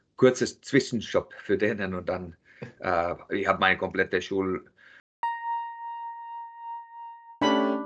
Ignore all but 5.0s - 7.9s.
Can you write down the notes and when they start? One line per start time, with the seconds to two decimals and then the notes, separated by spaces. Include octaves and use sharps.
5.23 A#5
7.41 A3 C#4 D4 G4 B5